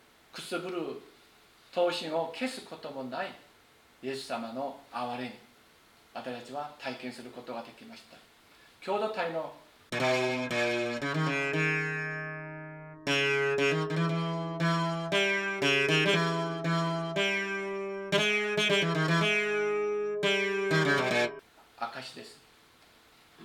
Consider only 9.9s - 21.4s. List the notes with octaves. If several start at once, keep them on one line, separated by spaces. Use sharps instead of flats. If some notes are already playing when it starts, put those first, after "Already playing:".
A#2
B2
A#2
C#3
D#3
C#3
D#3
C#3
C#3
D#3
D#3
E3
E3
E3
G3
C#3
D#3
G3
E3
E3
G3
G3
G#3
G#3
G3
E3
D#3
E3
G#3
G3
D#3
C#3
B2
A#2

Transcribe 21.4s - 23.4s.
証です。